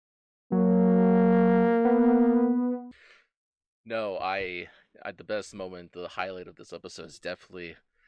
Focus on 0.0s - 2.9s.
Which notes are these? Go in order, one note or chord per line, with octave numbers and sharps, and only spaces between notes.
F#3 A#3
B3